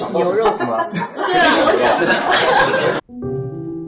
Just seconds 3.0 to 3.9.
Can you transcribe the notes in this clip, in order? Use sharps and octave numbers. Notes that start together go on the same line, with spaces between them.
B3
C#3 G4
C#3
E3
E3